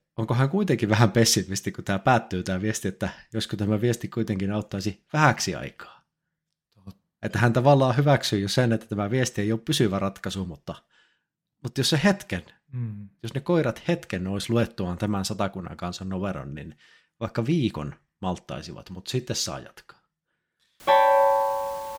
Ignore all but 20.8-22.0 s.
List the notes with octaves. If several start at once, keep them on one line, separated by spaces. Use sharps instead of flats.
C#5 D5 G5 A5 B5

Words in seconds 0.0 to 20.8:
onko hän kuitenkin vähän pessimisti, kun tämä päättyy tämä viesti, että josko tämä viesti kuitenkin auttaisi vähäksi aikaa. Että hän tavallaan hyväksyy jo sen, että tämä viesti ei ole pysyvä ratkaisu, mutta, mutta jos se hetken, mm. jos ne koirat hetken olisi luettuaan tämän satakunnan kansan noveron, niin vaikka viikon malttaisivat, mutta sitten saa jatkaa.